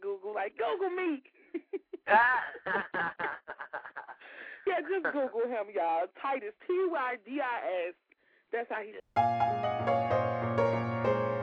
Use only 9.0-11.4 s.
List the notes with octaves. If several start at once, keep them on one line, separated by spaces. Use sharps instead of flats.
A#2 F5 G#5
F5 G#5
G#3
D#5 F#5
A#2
C#5 F5
A#2 C5 D#5
A#2
A#4 C#5
A#2
G#3 C5